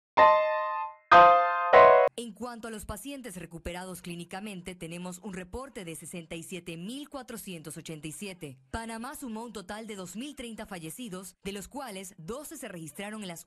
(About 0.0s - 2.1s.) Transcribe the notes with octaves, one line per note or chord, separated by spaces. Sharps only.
D#5 A5 C6
C5 F5 A5 C6 D#6 G6
B4 C#5 D#5 E5 F#5 C6